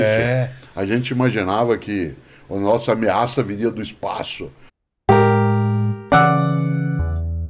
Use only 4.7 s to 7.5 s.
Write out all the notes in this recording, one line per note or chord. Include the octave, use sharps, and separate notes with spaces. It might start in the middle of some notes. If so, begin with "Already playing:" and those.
A2 G#3 G4 A#4
C#3 E3 C#4 D5 F#5 E6
E2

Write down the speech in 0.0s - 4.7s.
É. A gente imaginava que a nossa ameaça viria do espaço,